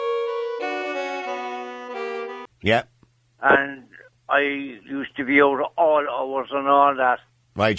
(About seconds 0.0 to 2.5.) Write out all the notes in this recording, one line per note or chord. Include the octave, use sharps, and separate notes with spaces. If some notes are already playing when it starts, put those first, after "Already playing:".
Already playing: A#4 C#5
B4
D4 F#4
D4
C#4
C#4
B3
B3
A#3 G4
B3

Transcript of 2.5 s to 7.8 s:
Yeah. and I used to be out all hours and all that. Right.